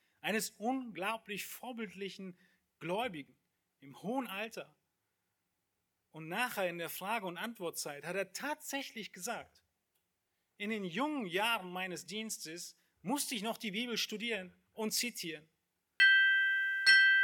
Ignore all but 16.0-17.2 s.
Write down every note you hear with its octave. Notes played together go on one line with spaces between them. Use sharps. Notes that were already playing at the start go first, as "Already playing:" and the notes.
Already playing: G6 B6 E7 G7
G6 B6 E7 G7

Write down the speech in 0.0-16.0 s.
eines unglaublich vorbildlichen Gläubigen im hohen Alter. Und nachher in der Frage- und Antwortzeit hat er tatsächlich gesagt, in den jungen Jahren meines Dienstes musste ich noch die Bibel studieren und zitieren.